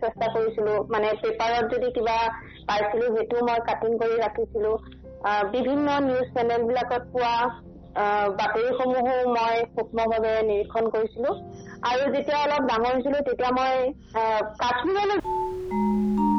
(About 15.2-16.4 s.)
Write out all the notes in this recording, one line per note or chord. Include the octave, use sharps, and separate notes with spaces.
F#4 A5
G#3 A#5
D4 A#5